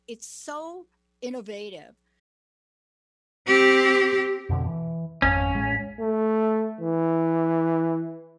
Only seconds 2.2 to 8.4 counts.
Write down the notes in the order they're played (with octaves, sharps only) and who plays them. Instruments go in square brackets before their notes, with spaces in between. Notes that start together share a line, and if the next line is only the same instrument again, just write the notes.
[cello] C4 G4
[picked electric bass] F2 B2 D3
E3
[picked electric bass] G#1 F2 [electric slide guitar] C#4
[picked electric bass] A1 G#3
[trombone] A3
E3